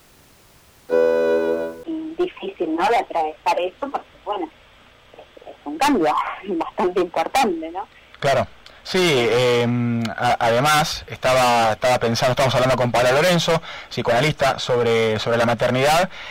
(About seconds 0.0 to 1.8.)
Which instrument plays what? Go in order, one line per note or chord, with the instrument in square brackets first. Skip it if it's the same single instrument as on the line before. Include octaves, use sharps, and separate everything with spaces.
[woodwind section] E2 [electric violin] B4